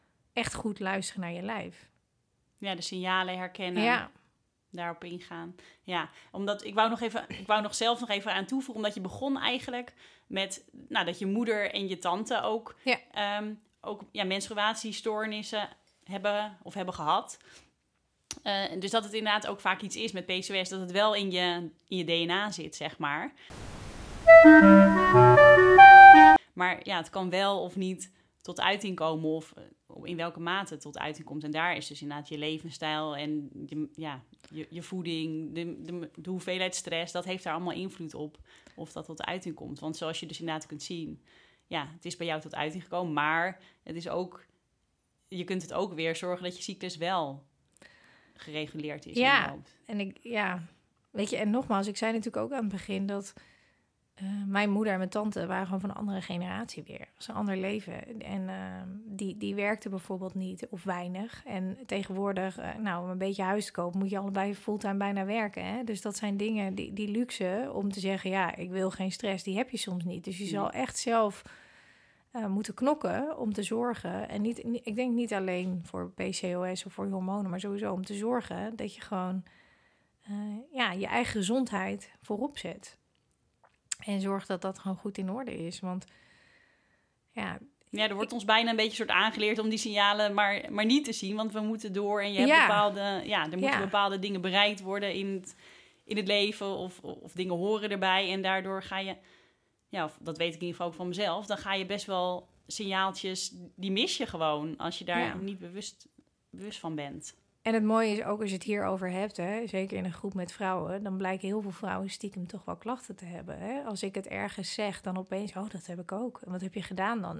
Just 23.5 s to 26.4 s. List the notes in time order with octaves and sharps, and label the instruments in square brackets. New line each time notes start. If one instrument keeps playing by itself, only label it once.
[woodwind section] E5
D#4
G3
F#4
B2
D5
F#4
G5
D#4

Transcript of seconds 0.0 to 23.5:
echt goed luisteren naar je lijf. Ja, de signalen herkennen. Ja, daarop ingaan. Ja, omdat ik wou nog even, ik wou nog zelf nog even aan toevoegen, omdat je begon eigenlijk met, nou, dat je moeder en je tante ook, Ja. ehm, ook ja, menstruatiestoornissen hebben of hebben gehad. Eh, dus dat het inderdaad ook vaak iets is met PCOS, dat het wel in je, in je DNA zit, zeg maar.